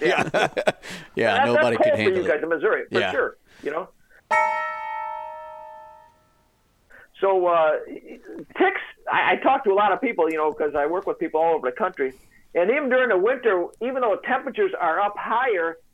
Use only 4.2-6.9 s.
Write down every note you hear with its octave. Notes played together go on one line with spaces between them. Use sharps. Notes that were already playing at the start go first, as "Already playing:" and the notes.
D#5 A5 A#5 E6 A#6 C#7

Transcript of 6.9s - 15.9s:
so uh, ticks. I, I talk to a lot of people, you know, because I work with people all over the country, and even during the winter, even though temperatures are up higher